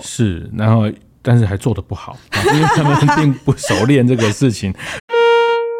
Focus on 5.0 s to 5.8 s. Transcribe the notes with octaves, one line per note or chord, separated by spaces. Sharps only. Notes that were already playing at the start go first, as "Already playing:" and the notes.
A#4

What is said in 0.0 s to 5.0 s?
嗯、是，然后但是还做的不好，因为他们 并不熟练这个事情。